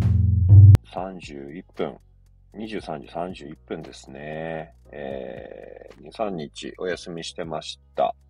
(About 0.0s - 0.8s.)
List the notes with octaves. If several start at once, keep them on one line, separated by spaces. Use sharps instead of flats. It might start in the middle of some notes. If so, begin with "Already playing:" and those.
Already playing: F2 A2
G2 A#2